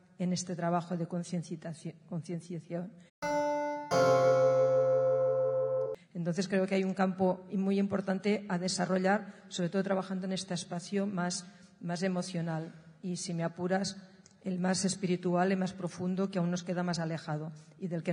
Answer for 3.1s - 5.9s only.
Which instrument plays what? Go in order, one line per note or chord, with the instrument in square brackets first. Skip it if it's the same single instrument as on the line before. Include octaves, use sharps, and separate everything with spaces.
[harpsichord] D4
[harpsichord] C3 C#4 F4 [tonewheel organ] A4 C5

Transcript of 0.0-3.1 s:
en este trabajo de concienciación.